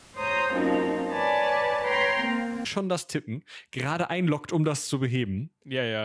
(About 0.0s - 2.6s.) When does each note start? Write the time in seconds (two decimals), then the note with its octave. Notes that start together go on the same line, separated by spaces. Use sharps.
0.15 C5 C#5 A#5 D#6 G6
0.52 F#2 A#2 F3 C4 D#4
1.09 B4 C#5 D5 G#5 A5
1.82 B4 C#5 G5 A#5 C6
2.18 A#3 C4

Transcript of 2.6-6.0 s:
schon das Tippen, gerade einloggt, um das zu beheben. Ja, ja.